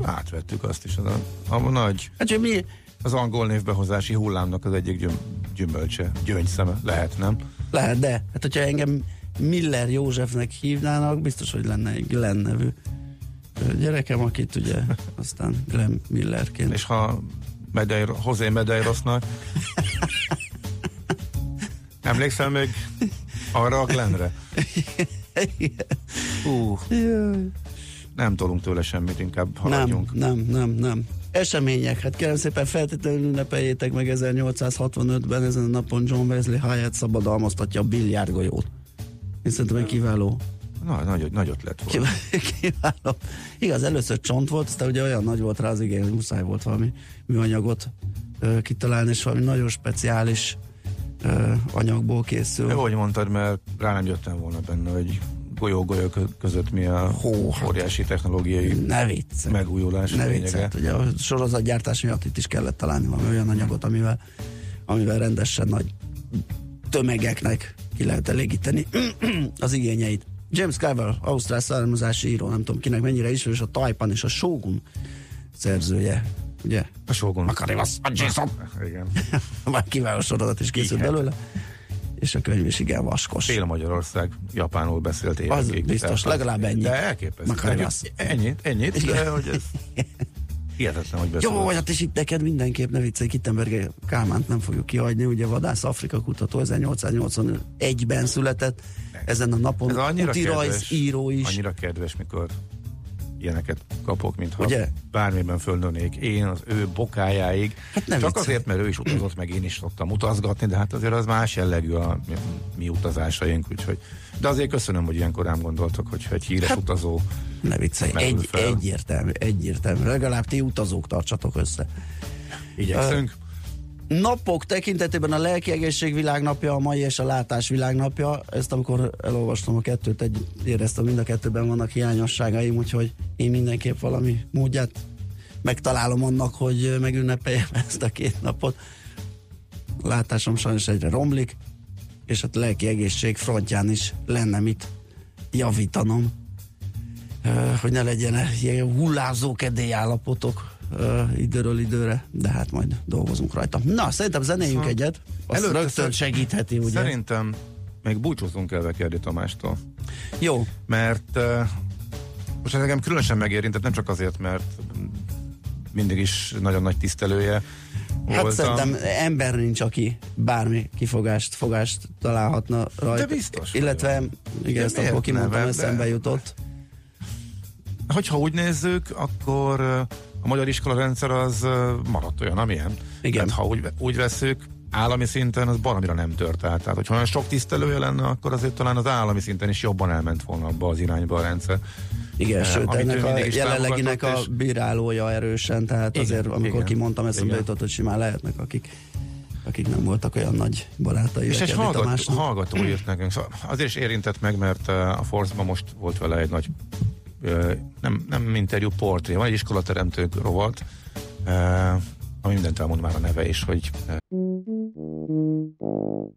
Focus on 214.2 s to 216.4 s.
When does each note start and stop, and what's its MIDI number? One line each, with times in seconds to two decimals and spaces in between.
214.32 214.57 54
214.67 214.85 57
214.96 215.25 39
215.28 215.64 51
215.81 216.23 32